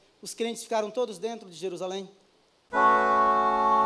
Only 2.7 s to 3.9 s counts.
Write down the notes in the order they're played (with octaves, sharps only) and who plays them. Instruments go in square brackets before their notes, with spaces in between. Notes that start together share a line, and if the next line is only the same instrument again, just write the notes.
[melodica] A3 C#4 F#4 B4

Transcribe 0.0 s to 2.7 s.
os crentes ficaram todos dentro de Jerusalém?